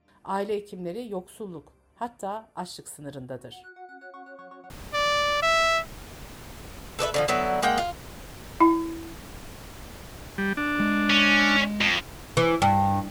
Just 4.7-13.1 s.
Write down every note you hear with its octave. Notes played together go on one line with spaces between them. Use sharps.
D5
E5
A4 B4 D5 E5
D3 E3 F3
D3 F#3 B3 E4
G#3 A#3 F#5 G5
F4
E4
G3
D4
G#3
C#4
F2
E3
G2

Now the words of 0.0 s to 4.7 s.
aile hekimleri yoksulluk hatta açlık sınırındadır.